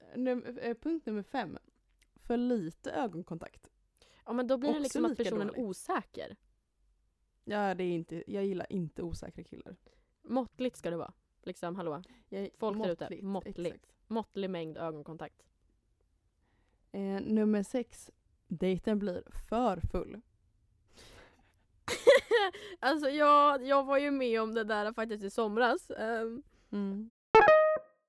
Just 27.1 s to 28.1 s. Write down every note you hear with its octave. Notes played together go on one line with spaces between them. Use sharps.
A4
G#5
D#5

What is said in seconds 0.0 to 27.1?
Num- eh, punkt nummer fem. För lite ögonkontakt. Ja men då blir det Också liksom att personen är osäker. Ja det är inte, jag gillar inte osäkra killar. Måttligt ska det vara. Liksom hallå. Jag, Folk där ute, måttligt, exakt. Måttlig mängd ögonkontakt. Eh, nummer sex. Dejten blir för full. Alltså jag, jag var ju med om det där faktiskt i somras. ehm, Mm.